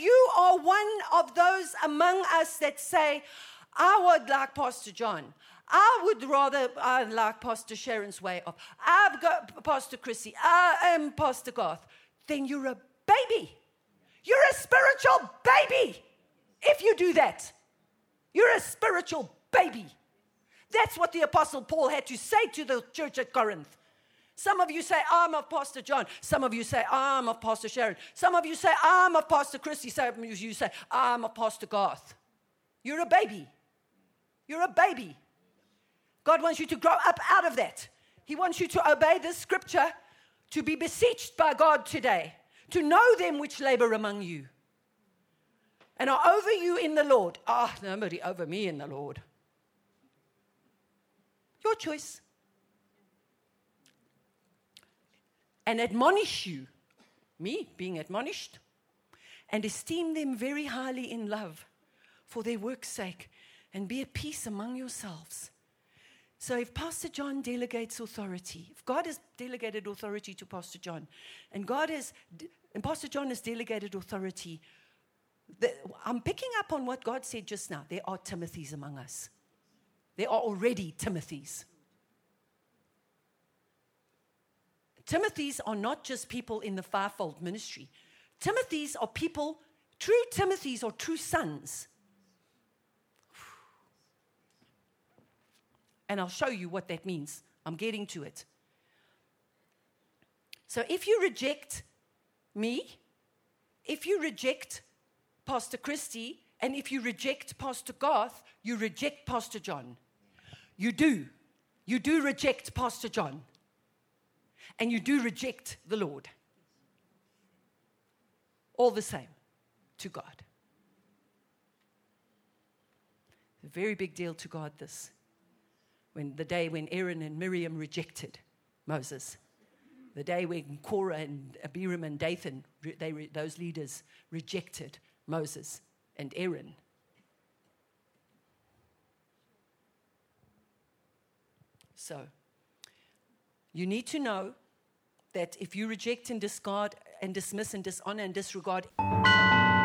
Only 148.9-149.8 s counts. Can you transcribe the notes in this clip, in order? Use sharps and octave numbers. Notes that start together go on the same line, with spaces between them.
G2 A5
F#2 A2
G2 C6 F#6 B6 F#7
F#2
G2 B2 A5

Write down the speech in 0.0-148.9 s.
you are one of those among us that say, I would like Pastor John, I would rather I like Pastor Sharon's way of, I've got Pastor Chrissy, I am Pastor Garth, then you're a baby. You're a spiritual baby if you do that. You're a spiritual baby. That's what the Apostle Paul had to say to the church at Corinth. Some of you say, I'm of Pastor John. Some of you say, I'm of Pastor Sharon. Some of you say, I'm of Pastor Christy. Some of you say, I'm of Pastor Garth. You're a baby. You're a baby. God wants you to grow up out of that. He wants you to obey this scripture, to be beseeched by God today, to know them which labor among you and are over you in the Lord. Ah, oh, nobody over me in the Lord. Your choice. And admonish you, me being admonished, and esteem them very highly in love for their work's sake, and be at peace among yourselves. So, if Pastor John delegates authority, if God has delegated authority to Pastor John, and God has, and Pastor John has delegated authority the, I'm picking up on what God said just now. There are Timothys among us. There are already Timothys. Timothys are not just people in the fivefold ministry. Timothys are people, true Timothys are true sons. And I'll show you what that means. I'm getting to it. So if you reject me, if you reject Pastor Christie, and if you reject Pastor Garth, you reject Pastor John. You do. You do reject Pastor John. And you do reject the Lord. All the same to God. A very big deal to God, this. When the day when Aaron and Miriam rejected Moses, the day when Korah and Abiram and Dathan, they, those leaders, rejected Moses and Aaron. So, you need to know that if you reject and discard and dismiss and dishonor and disregard